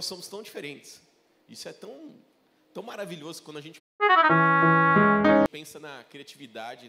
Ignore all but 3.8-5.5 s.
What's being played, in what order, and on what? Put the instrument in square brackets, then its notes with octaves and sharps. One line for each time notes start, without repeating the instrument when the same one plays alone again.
[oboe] G#4
F#4
E4
D#4
[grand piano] E3 [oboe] C#4
[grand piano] E3
G#3
D#4
C#4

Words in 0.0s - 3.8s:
somos tão diferentes. Isso é tão, tão maravilhoso quando a gente